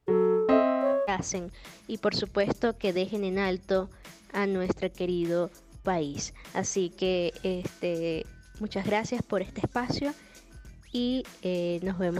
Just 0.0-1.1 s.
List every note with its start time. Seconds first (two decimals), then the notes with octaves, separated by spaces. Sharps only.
0.08 F#3 A4
0.49 C4 D#5 E5
0.82 C#5